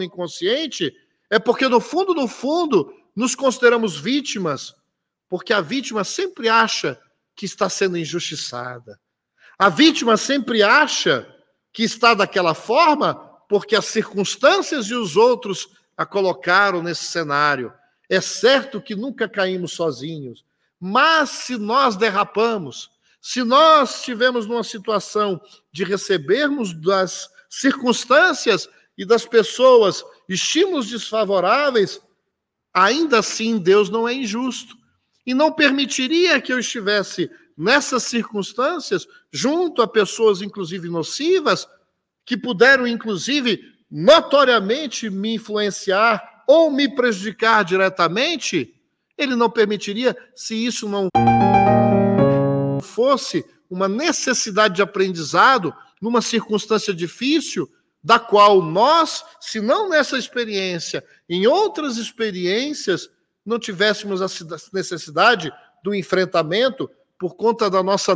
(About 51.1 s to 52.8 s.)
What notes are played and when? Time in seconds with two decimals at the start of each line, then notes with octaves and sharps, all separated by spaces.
51.15 A#2 G5
51.27 G5
51.40 G3 G#5
51.54 G5
51.66 A#2 D#5
51.91 G3
52.18 C#3 C#5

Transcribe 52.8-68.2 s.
fosse uma necessidade de aprendizado numa circunstância difícil, da qual nós, se não nessa experiência, em outras experiências, não tivéssemos a necessidade do enfrentamento por conta da nossa